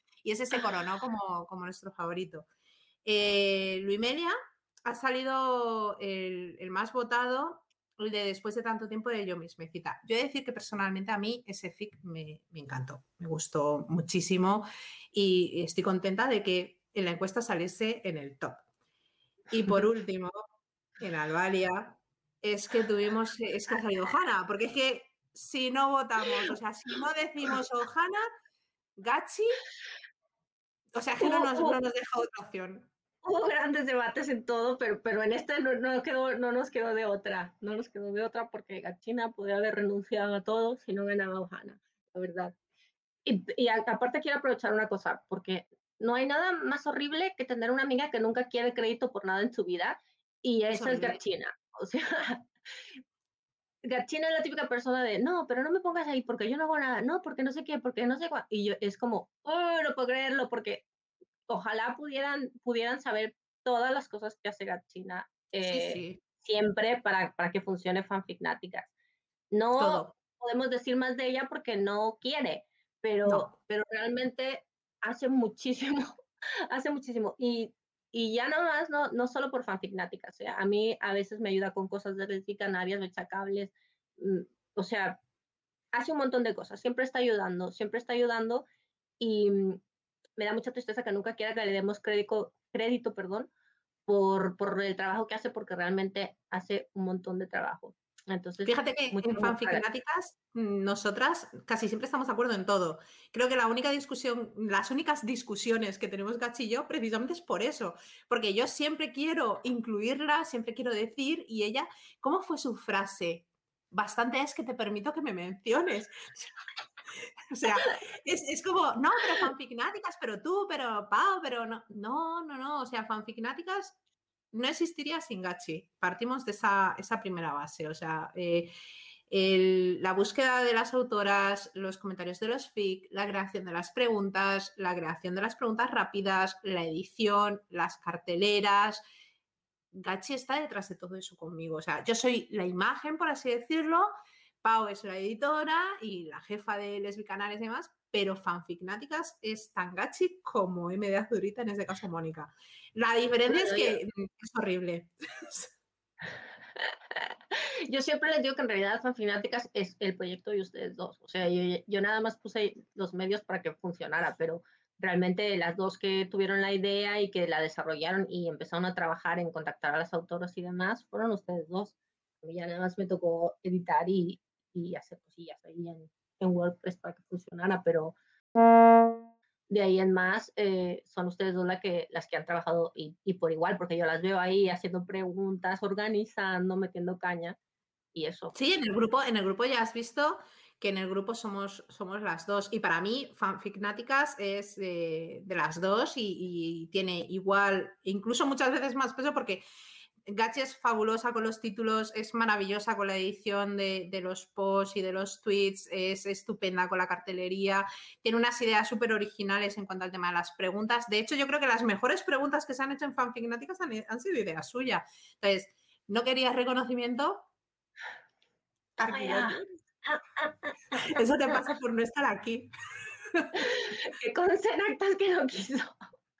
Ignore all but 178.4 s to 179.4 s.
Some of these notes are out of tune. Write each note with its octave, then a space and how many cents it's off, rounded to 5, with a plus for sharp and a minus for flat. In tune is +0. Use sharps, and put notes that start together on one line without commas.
A#3 -25